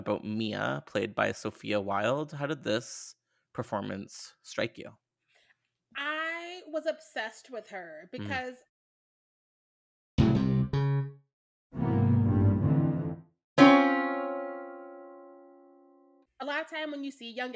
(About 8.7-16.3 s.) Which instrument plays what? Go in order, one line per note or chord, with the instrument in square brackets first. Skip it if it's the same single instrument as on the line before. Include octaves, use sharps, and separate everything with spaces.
[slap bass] C2 A2 C#3 F#3
C2 C3
C#3
[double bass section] B1 G#2 C3 E3 A#3 B3
A1 G2 A#2 G3
F2 D3 E3
[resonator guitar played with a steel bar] C4 C#4 F4 C#5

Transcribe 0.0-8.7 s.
about Mia, played by Sophia Wilde? How did this performance strike you? I was obsessed with her mm. because